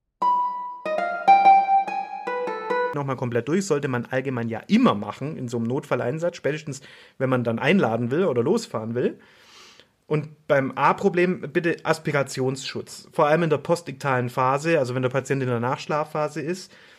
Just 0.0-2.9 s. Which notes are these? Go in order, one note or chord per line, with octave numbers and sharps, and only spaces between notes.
B5
D#5
F5
G5
G5
G#5
B4
A4
B4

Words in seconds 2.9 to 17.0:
nochmal komplett durch. Sollte man allgemein ja immer machen in so einem Notfalleinsatz, spätestens wenn man dann einladen will oder losfahren will. Und beim A-Problem bitte Aspirationsschutz. Vor allem in der postdiktalen Phase, also wenn der Patient in der Nachschlafphase ist.